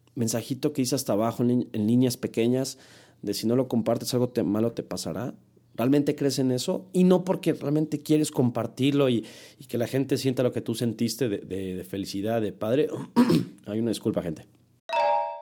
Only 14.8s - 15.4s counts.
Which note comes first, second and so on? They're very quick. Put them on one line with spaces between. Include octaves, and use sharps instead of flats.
E5 A#5 D5 G#5